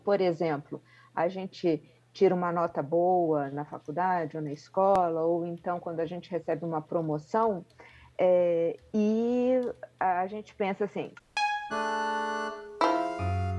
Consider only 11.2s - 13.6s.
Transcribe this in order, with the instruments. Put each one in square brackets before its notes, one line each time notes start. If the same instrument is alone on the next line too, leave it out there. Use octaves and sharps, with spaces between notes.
[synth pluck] G#5
[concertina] A3 D4 F#6 [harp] G#4
[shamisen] F3 E4 [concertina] F5
[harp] F#2 D#6 D7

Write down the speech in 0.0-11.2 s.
por exemplo, a gente tira uma nota boa na faculdade ou na escola, ou então quando a gente recebe uma promoção é, e a gente pensa assim: